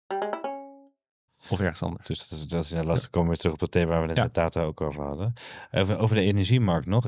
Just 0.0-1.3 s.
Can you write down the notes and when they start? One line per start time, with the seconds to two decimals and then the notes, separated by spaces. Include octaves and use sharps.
0.11 G3
0.22 G#3
0.33 E4
0.44 C#4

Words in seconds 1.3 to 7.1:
of ergens anders. Dus dat is, dat is lastig. Komen we weer terug op het thema waar we net Ja. met Tata ook over hadden. Over, over de energiemarkt nog.